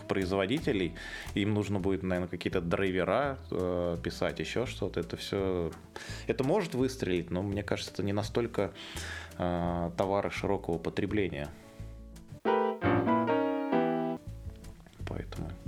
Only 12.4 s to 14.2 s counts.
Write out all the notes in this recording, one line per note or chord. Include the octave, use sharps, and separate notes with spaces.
A3 G4 A#4 B4
A1 G2 F3
A#2 E4 B4 B5
C#4 D#4 A#4
E3 B3 E4 G4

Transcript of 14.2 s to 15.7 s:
Поэтому